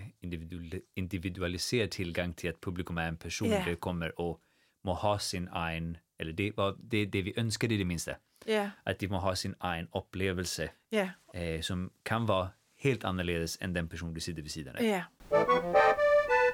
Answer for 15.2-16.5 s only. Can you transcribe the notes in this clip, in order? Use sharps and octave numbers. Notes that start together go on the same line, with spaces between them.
A2 E3 A4 D5
F2 B3 B4 C#6
F3
A4 C5 D5 D#5 G5
D5
B4 A5